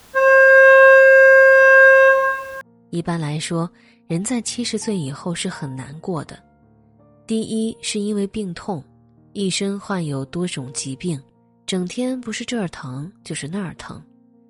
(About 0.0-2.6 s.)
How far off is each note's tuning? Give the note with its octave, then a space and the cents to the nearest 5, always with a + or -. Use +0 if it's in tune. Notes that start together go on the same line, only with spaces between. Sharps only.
C5 +35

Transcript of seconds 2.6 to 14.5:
一般来说，人在七十岁以后是很难过的。第一是因为病痛，一生患有多种疾病，整天不是这儿疼就是那儿疼。